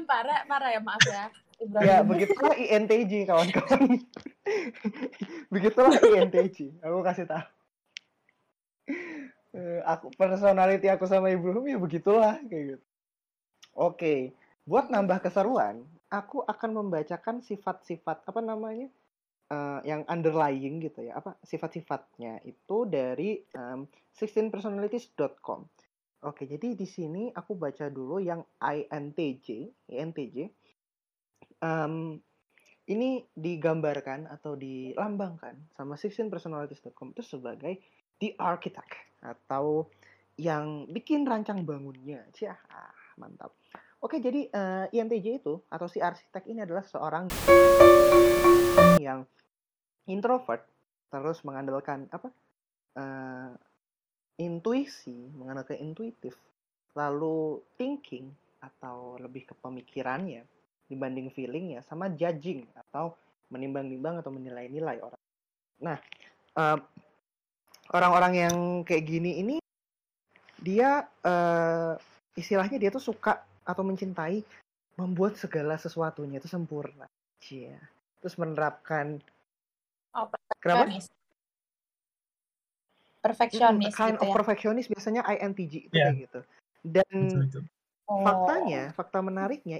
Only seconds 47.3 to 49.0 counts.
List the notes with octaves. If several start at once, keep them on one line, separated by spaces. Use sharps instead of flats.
F4 C#5
F4 D5
F4
F4
F3 D5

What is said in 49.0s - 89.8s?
yang introvert terus mengandalkan apa? eh, intuisi, mengandalkan intuitif, lalu thinking atau lebih ke pemikirannya dibanding feelingnya sama judging atau menimbang-nimbang atau menilai-nilai orang. Nah, eh, orang-orang yang kayak gini ini dia eh, istilahnya dia tuh suka atau mencintai membuat segala sesuatunya itu sempurna. Cia. Terus menerapkan oh kenapa? perfeksionis kind gitu of ya perfectionist biasanya INTJ itu Iya. kayak gitu. Dan itu. Oh. faktanya, fakta menariknya